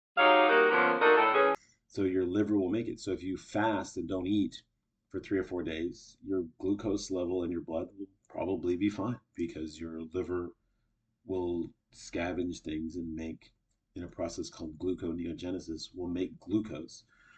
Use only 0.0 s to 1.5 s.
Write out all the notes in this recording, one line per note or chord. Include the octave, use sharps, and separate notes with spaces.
F#3 D#4 G4 G#4 C#5 F5
G3 A#3 D#4 F#4 A#4
D3 F3 A#3 B3 C#4 A#4
A#3 D4 D#4 F#4 A4 A#4
A2 A4
E3 C#4 G#4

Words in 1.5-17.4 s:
So your liver will make it. So if you fast and don't eat for three or four days, your glucose level in your blood will probably be fine because your liver will scavenge things and make in a process called gluconeogenesis will make glucose